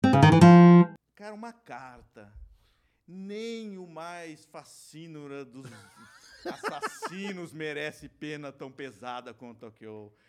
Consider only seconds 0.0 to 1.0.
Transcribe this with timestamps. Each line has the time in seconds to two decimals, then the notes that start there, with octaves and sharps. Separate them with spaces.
0.04 C4
0.13 C#3
0.23 D#3
0.32 E3
0.41 F3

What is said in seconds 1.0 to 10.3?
cara, uma carta. Nem o mais fascínora dos assassinos merece pena tão pesada quanto a que eu